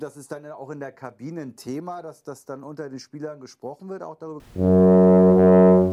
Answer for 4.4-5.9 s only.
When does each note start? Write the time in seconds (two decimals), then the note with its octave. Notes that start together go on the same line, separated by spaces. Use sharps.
4.57 F#2
5.33 F#2